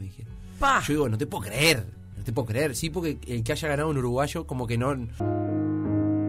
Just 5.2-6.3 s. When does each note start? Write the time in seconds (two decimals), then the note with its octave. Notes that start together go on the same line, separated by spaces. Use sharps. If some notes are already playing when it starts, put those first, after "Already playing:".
Already playing: G#2 F4
5.48 D#3
5.85 G#2